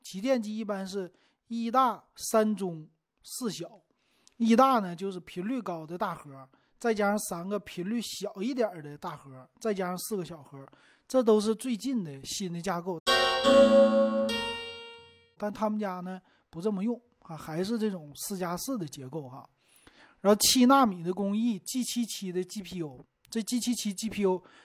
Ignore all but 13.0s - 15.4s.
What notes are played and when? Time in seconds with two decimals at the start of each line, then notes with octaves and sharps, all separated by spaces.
13.07 F#4 A#4 C5 E5 G5 A#5
13.44 A2 B3 C#4
14.29 A#4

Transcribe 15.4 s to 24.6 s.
但他们家呢不这么用啊，还是这种四加四的结构哈。然后七纳米的工艺，G77 的 GPU，这 G77 GPU